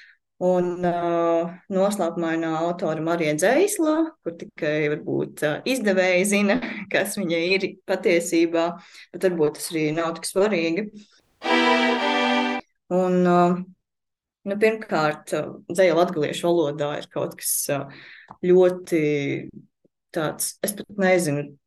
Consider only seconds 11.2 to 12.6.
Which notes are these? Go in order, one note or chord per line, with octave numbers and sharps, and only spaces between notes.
B3 E4 G4 A#4
B3 D4 G4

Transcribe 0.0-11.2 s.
un uh, noslēpumainā autora Marija Dzēsla, kur tikai varbūt uh, izdevēji zina, kas viņa ir patiesībā, bet varbūt tas arī nav tik svarīgi.